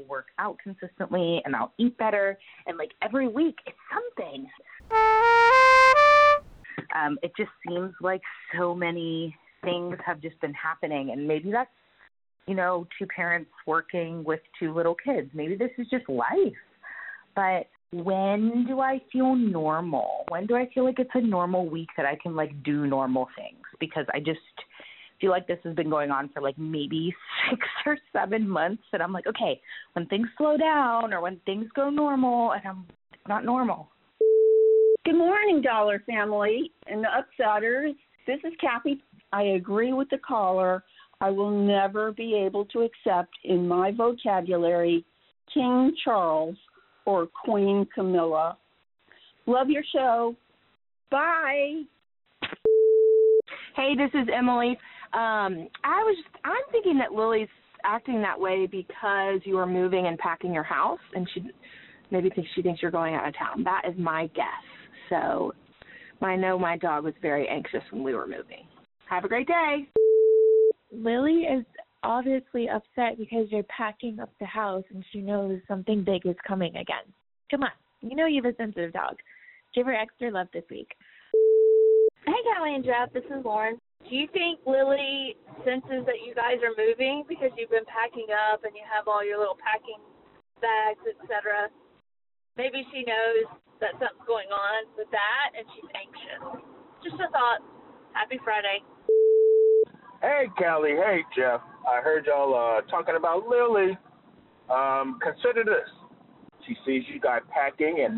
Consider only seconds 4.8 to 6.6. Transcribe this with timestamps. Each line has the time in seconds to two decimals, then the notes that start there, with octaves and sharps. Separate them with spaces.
4.93 A4
5.21 A#4
5.51 C5
5.95 D5